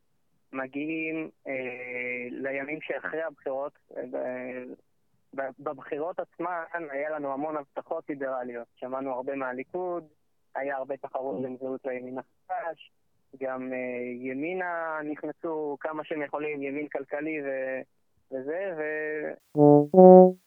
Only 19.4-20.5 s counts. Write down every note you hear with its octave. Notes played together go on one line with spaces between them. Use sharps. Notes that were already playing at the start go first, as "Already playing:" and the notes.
D3
F#3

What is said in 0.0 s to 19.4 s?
מגיעים uh, לימים שאחרי הבחירות. בבחירות עצמן היה לנו המון הבטחות ליברליות. שמענו הרבה מהליכוד, היה הרבה תחרות בין זהות לימין החדש, גם uh, ימינה נכנסו כמה שהם יכולים, ימין כלכלי ו... וזה, ו...